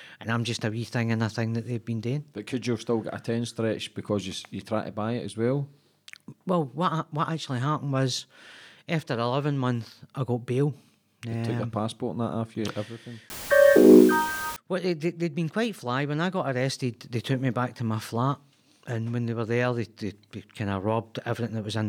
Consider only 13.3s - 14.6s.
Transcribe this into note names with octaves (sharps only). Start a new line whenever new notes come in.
C#5 D5 C#6 G6 A6 A#6
G3 B3 D#4 F#4 G#4
A#5 D#6 G6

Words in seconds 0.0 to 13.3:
and I'm just a wee thing in a thing that they've been doing. But could you have still got a ten stretch because you you try to buy it as well? Well, what what actually happened was, after 11 months, I got bail. They took your Um, passport and that off you, everything.